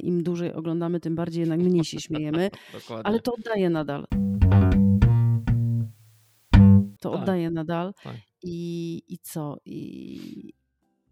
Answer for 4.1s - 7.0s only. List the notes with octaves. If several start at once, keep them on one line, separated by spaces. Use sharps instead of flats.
G2
F#2
G2
F#2
G2
A#2
A#2
G2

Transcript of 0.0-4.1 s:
Im dłużej oglądamy, tym bardziej jednak mniej się śmiejemy. Ale to oddaje nadal.